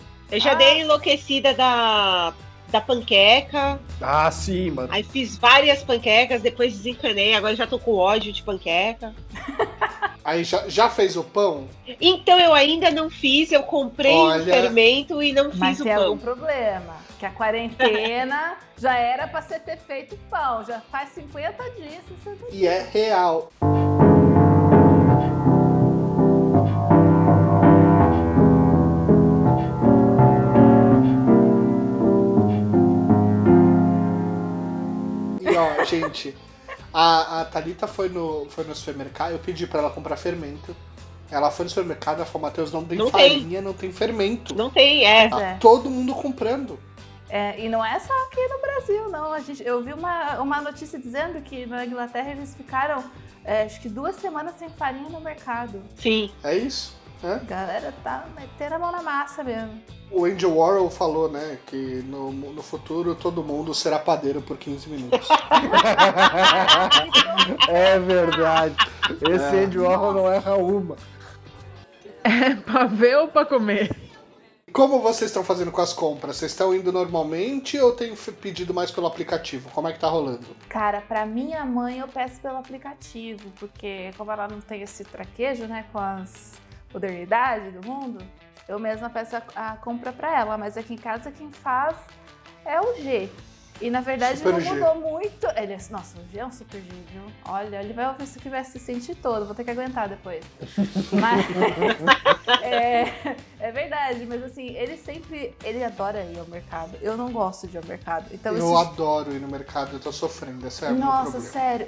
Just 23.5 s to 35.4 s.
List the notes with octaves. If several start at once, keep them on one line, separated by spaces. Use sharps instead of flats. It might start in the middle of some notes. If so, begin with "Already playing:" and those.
G1
F2 C#3 E3 G#3
G1
F2 C#3 E3 G#3
C2
C3 E3 G3
C2
C3 E3 G3
G#1
G2 E3
G#1
G2 E3
E2
C3 E3 G#3
E2
C3 E3 G#3
C2
A#2 G3 C#4
C2
A#2 G3 C#4
C3
G3 A#3 E4
C3
G3 A#3 E4
G#2
F3 C4 F4
G#2
F3 C4 F4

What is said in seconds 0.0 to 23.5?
Eu já Ah. dei enlouquecida da, da panqueca. ah, sim, mano. Aí fiz várias panquecas, depois desencanei, agora já tô com ódio de panqueca. Aí já, já fez o pão? Então eu ainda não fiz, eu comprei o Olha. fermento e não fiz Mas o tem pão. algum problema. Que a quarentena já era pra você ter feito pão. Já faz 50 dias, 60 dias. E é real.